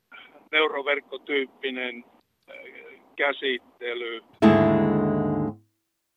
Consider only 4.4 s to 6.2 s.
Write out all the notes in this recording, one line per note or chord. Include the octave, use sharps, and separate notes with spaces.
D#2 G#2 D3 G#3 A3 E4